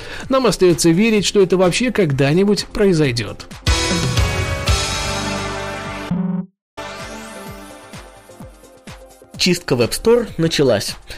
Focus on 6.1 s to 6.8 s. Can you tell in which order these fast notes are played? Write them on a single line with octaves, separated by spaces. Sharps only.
F3 A3 G3